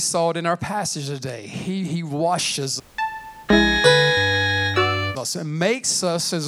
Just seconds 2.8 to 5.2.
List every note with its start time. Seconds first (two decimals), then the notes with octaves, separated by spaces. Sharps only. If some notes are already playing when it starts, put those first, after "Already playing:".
2.98 A5
3.50 A#1 G#3 E4 G#5 A#6
3.84 D3 B4
4.17 G2
4.76 F#4 D5 E6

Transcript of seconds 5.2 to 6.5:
us and makes us, as